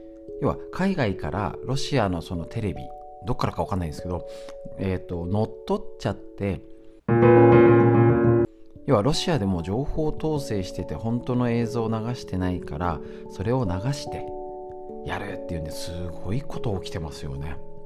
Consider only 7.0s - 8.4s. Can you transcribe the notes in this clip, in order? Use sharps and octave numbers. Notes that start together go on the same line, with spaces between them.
A#2
A#2 B4
C#4
A#2
A#2
A#2
A#2
A#2
A#2